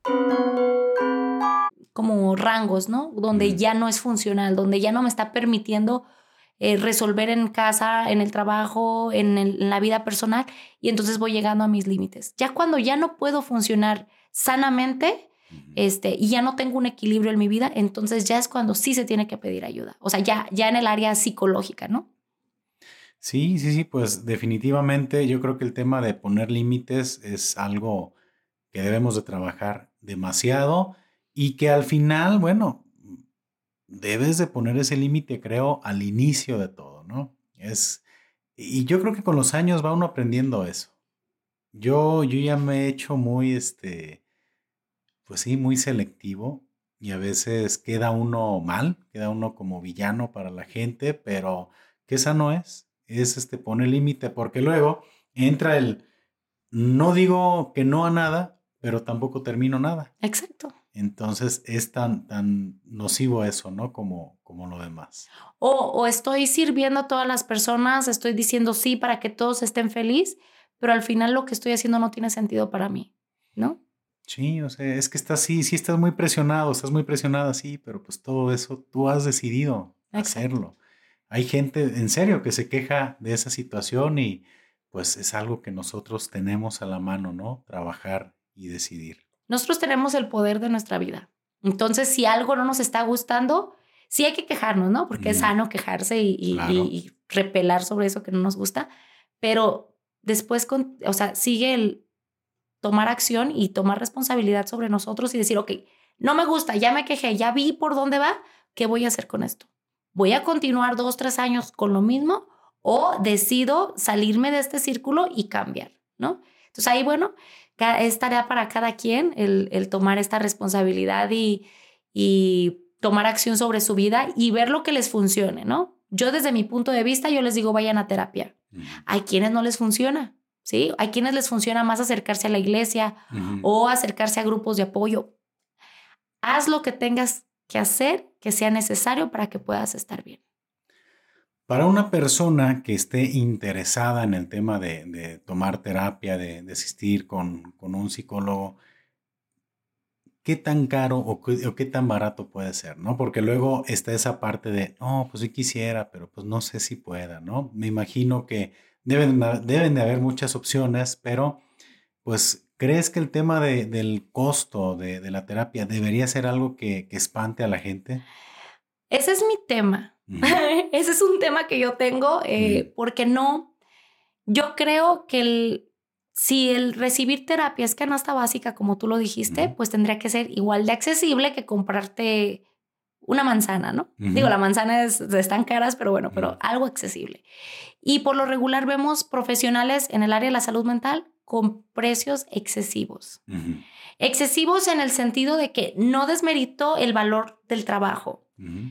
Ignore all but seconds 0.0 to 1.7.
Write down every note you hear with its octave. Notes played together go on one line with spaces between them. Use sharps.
C4 C#4 B4 C5 B5
B3 F#5 C#6
B4
C4 G#4 B5 G6
G#5 B5 D6